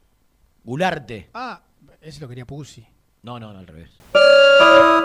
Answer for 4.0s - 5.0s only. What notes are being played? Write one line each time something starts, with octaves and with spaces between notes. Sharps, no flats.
C#5 D5 F6
E4 D5 D#6